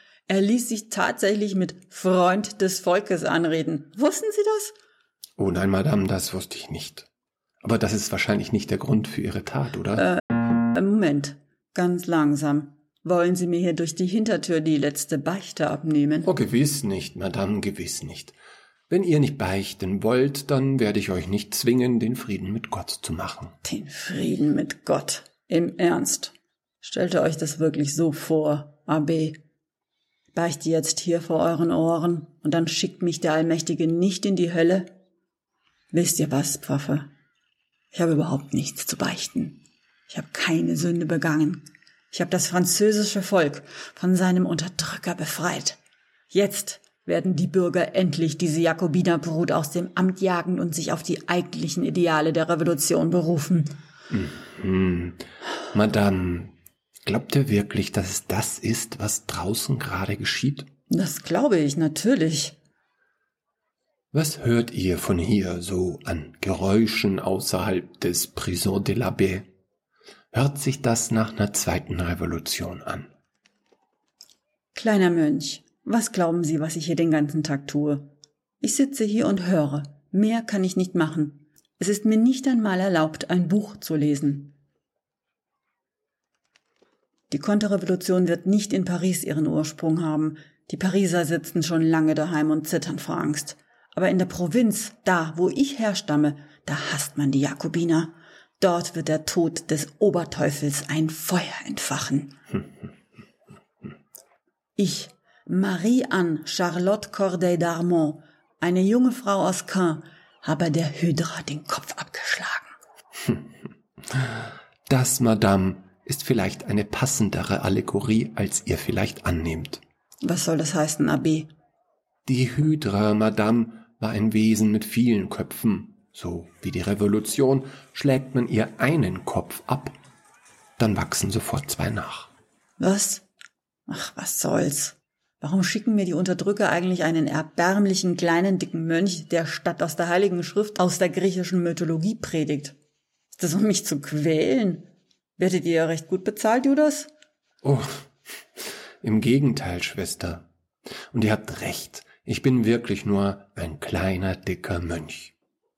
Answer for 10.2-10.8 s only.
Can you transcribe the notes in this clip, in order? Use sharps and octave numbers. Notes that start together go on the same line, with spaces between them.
A#2
A#2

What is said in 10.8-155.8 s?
Äh, Moment. Ganz langsam. Wollen Sie mir hier durch die Hintertür die letzte Beichte abnehmen? Oh, gewiss nicht, Madame, gewiss nicht. Wenn ihr nicht beichten wollt, dann werde ich euch nicht zwingen, den Frieden mit Gott zu machen. Den Frieden mit Gott. Im Ernst. Stellt euch das wirklich so vor, AB? Beichte jetzt hier vor euren Ohren und dann schickt mich der Allmächtige nicht in die Hölle? Wisst ihr was, Pfaffe? Ich habe überhaupt nichts zu beichten. Ich habe keine Sünde begangen. Ich habe das französische Volk von seinem Unterdrücker befreit. Jetzt werden die Bürger endlich diese Jakobinerbrut aus dem Amt jagen und sich auf die eigentlichen Ideale der Revolution berufen. Mhm. Madame, glaubt ihr wirklich, dass es das ist, was draußen gerade geschieht? Das glaube ich natürlich. Was hört ihr von hier so an Geräuschen außerhalb des Prison de la Baie? Hört sich das nach einer zweiten Revolution an? Kleiner Mönch, was glauben Sie, was ich hier den ganzen Tag tue? Ich sitze hier und höre. Mehr kann ich nicht machen. Es ist mir nicht einmal erlaubt, ein Buch zu lesen. Die Konterrevolution wird nicht in Paris ihren Ursprung haben. Die Pariser sitzen schon lange daheim und zittern vor Angst. Aber in der Provinz, da, wo ich herstamme, da hasst man die Jakobiner. Dort wird der Tod des Oberteufels ein Feuer entfachen. Ich, Marie-Anne Charlotte Corday d'Armont, eine junge Frau aus Caen, habe der Hydra den Kopf abgeschlagen. Das, Madame, ist vielleicht eine passendere Allegorie, als ihr vielleicht annehmt. Was soll das heißen, Abbé? Die Hydra, Madame, war ein Wesen mit vielen Köpfen. So wie die Revolution schlägt man ihr einen Kopf ab, dann wachsen sofort zwei nach. Was? Ach, was soll's? Warum schicken mir die Unterdrücker eigentlich einen erbärmlichen kleinen dicken Mönch, der statt aus der Heiligen Schrift aus der griechischen Mythologie predigt? Ist das, um mich zu quälen? Werdet ihr ja recht gut bezahlt, Judas? Oh, im Gegenteil, Schwester. Und ihr habt recht, ich bin wirklich nur ein kleiner, dicker Mönch.